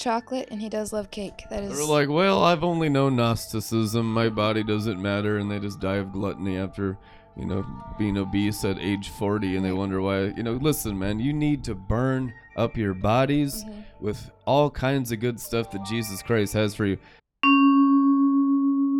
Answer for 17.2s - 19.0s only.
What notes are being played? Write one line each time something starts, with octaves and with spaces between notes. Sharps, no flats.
C#4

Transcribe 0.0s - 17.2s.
chocolate and he does love cake. That is They're like, well, I've only known Gnosticism. My body doesn't matter, and they just die of gluttony after, you know, being obese at age 40, and they wonder why. You know, listen, man, you need to burn up your bodies Mhm. with all kinds of good stuff that Jesus Christ has for you.